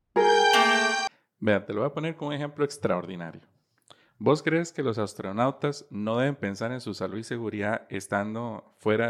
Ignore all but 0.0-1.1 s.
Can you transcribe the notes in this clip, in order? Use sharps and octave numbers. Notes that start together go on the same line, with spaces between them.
G#4 A#4 G5 G6
A3 A#3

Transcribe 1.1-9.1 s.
Vea, te lo voy a poner como un ejemplo extraordinario. ¿Vos crees que los astronautas no deben pensar en su salud y seguridad estando fuera